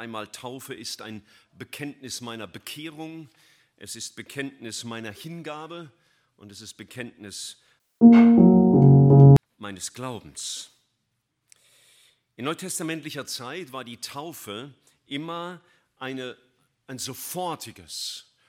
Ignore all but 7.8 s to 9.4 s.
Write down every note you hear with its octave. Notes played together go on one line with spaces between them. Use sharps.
A#3
F#3
C#3
C#3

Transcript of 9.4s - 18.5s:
meines Glaubens. In neutestamentlicher Zeit war die Taufe immer eine, ein sofortiges,